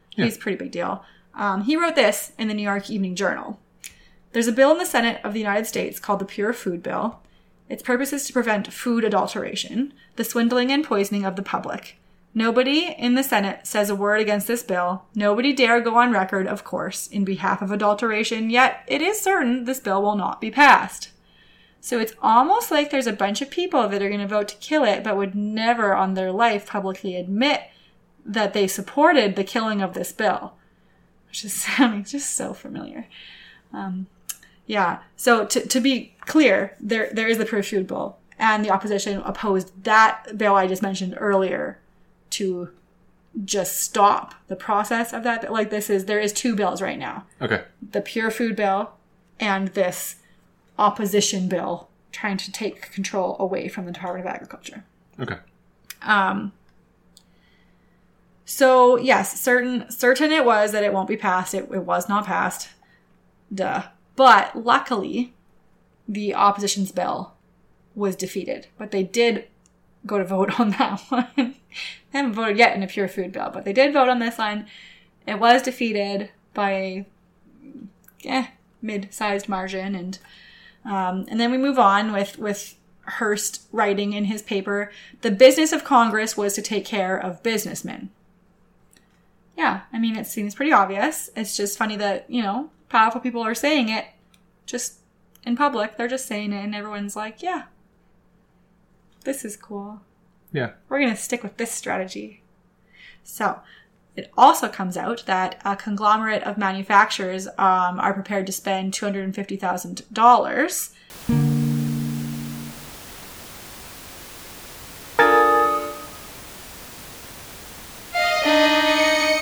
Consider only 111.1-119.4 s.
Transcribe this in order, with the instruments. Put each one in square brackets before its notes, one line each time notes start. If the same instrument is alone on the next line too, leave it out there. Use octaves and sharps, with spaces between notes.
[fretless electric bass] D3 A#3
[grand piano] D4 F4 A4 [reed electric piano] A#4 G#5 A6 [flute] D#6
[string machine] D#5 [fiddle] F5
[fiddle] D4 D#4
[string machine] D#5 C#7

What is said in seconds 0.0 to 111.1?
He's a pretty big deal. Um, he wrote this in the New York Evening Journal. There's a bill in the Senate of the United States called the Pure Food Bill. Its purpose is to prevent food adulteration, the swindling and poisoning of the public. Nobody in the Senate says a word against this bill. Nobody dare go on record, of course, in behalf of adulteration, yet it is certain this bill will not be passed. So it's almost like there's a bunch of people that are going to vote to kill it, but would never on their life publicly admit that they supported the killing of this bill, which is sounding just so familiar. Um, yeah. So to, to be clear, there there is the Pure Food Bill, and the opposition opposed that bill I just mentioned earlier to just stop the process of that. Like this is there is two bills right now: Okay. the Pure Food Bill and this opposition bill trying to take control away from the Department of Agriculture. Okay. Um, so yes, certain certain it was that it won't be passed. It, it was not passed. Duh. But luckily, the opposition's bill was defeated. But they did go to vote on that one. they haven't voted yet in a pure food bill, but they did vote on this one. It was defeated by a eh, mid-sized margin, and um, and then we move on with with Hearst writing in his paper, the business of Congress was to take care of businessmen. Yeah, I mean, it seems pretty obvious. It's just funny that, you know, powerful people are saying it just in public. They're just saying it, and everyone's like, yeah, this is cool. Yeah. We're going to stick with this strategy. So, it also comes out that a conglomerate of manufacturers um, are prepared to spend $250,000